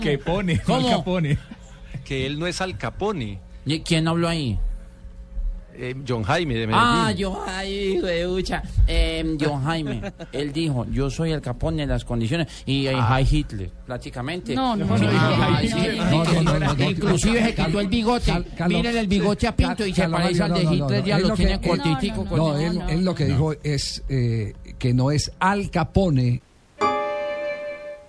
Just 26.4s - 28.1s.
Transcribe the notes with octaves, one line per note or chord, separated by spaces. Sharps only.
G#4 C5 D5 D6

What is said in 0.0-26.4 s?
que pone, no ¿Cómo? Al Capone. Que él no es Al Capone. ¿Y quién habló ahí? Eh, John Jaime de Medellín. Ah, John Jaime, huevucha. Eh, John Jaime, él dijo, yo soy el Capone de las condiciones y eh, Ah. Hitler, prácticamente. No, no, no, ah, Inclusive se quitó el bigote. Miren el bigote a Pinto y se parece al de Hitler, ya lo tiene cortitico. No, él, él lo que dijo es eh, que no es Al Capone.